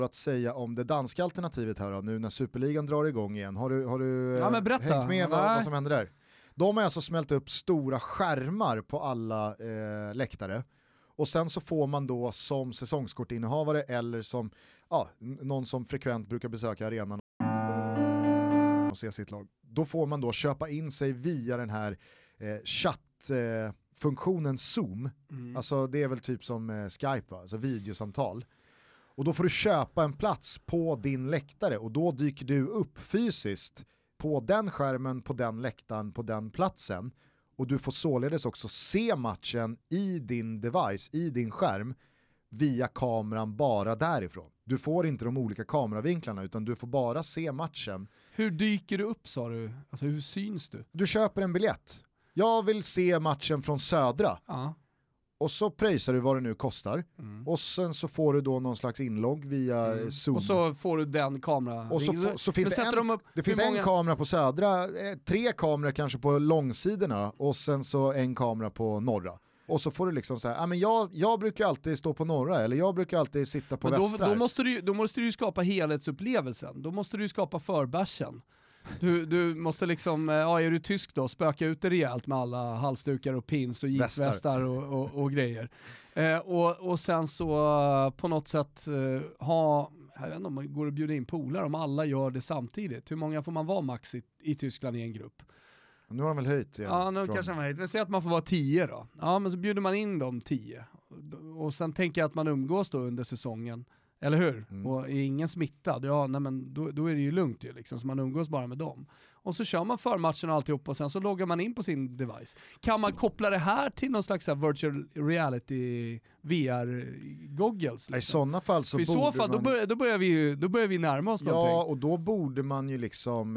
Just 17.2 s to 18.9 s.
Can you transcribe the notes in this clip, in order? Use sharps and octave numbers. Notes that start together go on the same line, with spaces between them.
A2
A#3
D4
D4
D4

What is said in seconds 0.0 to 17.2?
att säga om det danska alternativet här då, nu när superligan drar igång igen. Har du, har du ja, hängt med vad, vad som händer där? De har alltså smält upp stora skärmar på alla eh, läktare och sen så får man då som säsongskortinnehavare eller som ja, någon som frekvent brukar besöka arenan